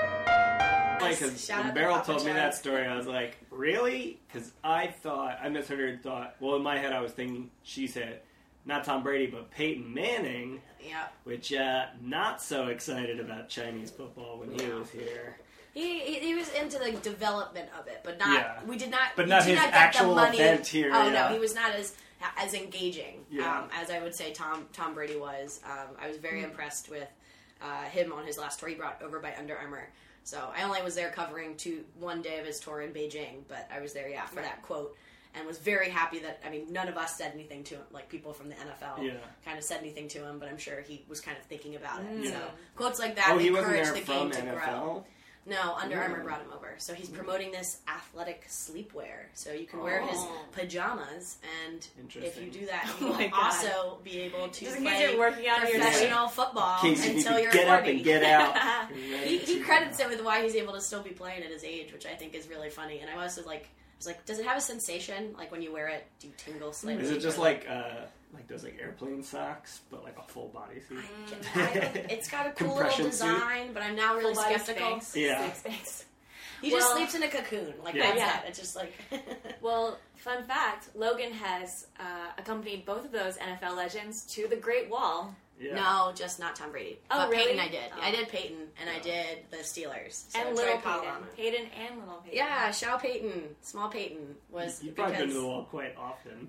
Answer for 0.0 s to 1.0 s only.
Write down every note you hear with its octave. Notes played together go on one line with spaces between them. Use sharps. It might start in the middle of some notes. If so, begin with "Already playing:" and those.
Already playing: G2 D#5
F5
G5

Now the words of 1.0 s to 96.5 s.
funny because when to Beryl told me that story, I was like, "Really?" Because I thought I misheard her thought. Well, in my head, I was thinking she said not Tom Brady, but Peyton Manning, Yeah. which uh, not so excited about Chinese football when he was here. He, he, he was into the development of it, but not. Yeah. We did not. But not his not get actual the money. event here, Oh yeah. no, he was not as as engaging Yeah. um, as I would say Tom Tom Brady was. Um, I was very impressed with uh, him on his last tour he brought over by Under Armour. So I only was there covering two one day of his tour in Beijing, but I was there yeah for that quote. And was very happy that I mean none of us said anything to him like people from the NFL Yeah. kind of said anything to him, but I'm sure he was kind of thinking about it. Yeah. So quotes like that oh, encourage there the from game to NFL. grow. No, Under Armour brought him over. So he's promoting this athletic sleepwear. So you can wear his Oh. pajamas, and if Interesting. you do that, Oh you will God. also be able to Just in case play you're working out your professional football In case you until could you're get 40. up and get out. He, he credits it with why he's able to still be playing at his age, which I think is really funny. And I was like, I was like, does it have a sensation? Like when you wear it, do you tingle slightly? Is it just Or, like uh, like those like airplane socks, but like a full body suit? I I it's got a cool little Compression suit? design, but I'm now really Full body skeptical. Spanx. Yeah. Spanx, Spanx. He just Well- sleeps in a cocoon. Like Yeah. that's Yeah. it. It's just like Well, fun fact: Logan has uh, accompanied both of those NFL legends to the Great Wall. Yeah. No, just not Tom Brady. Oh, but really? Peyton, I did. Oh. I did Peyton, and I did the Steelers. So and Troy little Polamalu. Peyton. Peyton and little Peyton. Yeah, Shao Peyton, small Peyton was You've probably been to the wall quite often.